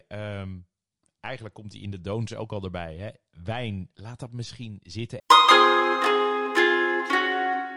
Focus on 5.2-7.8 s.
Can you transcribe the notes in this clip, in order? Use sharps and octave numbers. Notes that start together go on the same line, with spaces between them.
C6 D#6
C4 F4 G#4 C6 D#6
C4 F4 G#4
C4 F4 G#4
C#4 F#4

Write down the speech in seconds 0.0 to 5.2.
ehm, eigenlijk komt hij in de don'ts ook al erbij. Hè? Wijn, laat dat misschien zitten.